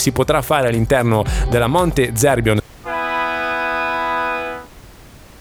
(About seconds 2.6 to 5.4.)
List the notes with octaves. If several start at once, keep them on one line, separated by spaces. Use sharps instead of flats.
B3 E4 B4 G#5 D#6